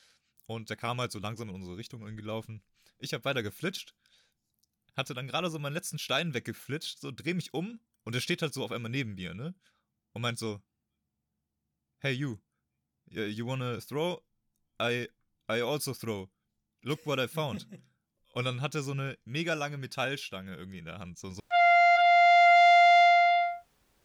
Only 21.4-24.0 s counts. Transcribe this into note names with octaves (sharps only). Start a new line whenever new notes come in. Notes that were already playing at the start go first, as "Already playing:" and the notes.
F5
F5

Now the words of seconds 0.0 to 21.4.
Und der kam halt so langsam in unsere Richtung gelaufen. Ich habe weiter geflitscht, hatte dann gerade so meinen letzten Stein weggeflitscht, so dreh mich um und der steht halt so auf einmal neben mir, ne? Und meint so, hey you, you you wanna throw? I, I also throw. Look what I found. Und dann hat er so eine mega lange Metallstange irgendwie in der Hand, so, so